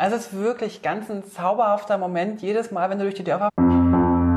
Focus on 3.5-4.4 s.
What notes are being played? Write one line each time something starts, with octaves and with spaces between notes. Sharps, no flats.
F2
F2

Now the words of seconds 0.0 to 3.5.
Also es ist wirklich ganz ein zauberhafter Moment jedes Mal, wenn du durch die Dörfer